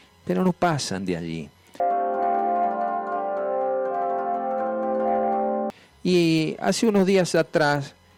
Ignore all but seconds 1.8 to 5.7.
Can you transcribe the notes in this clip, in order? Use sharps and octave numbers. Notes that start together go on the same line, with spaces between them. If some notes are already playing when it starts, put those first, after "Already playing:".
Already playing: C3 C4 D4 F4 G4
A3
A2 F4
D4
C4 F4 G4
F4
G3
F4
D4
D3 F4
F4
D3 G4
C3 A4
C4
F3 C5
G4
A4
A3
F4
C4 A4
A4
A2 C5
A4
C3 G4
D4
F4
C4
F4
A3 D4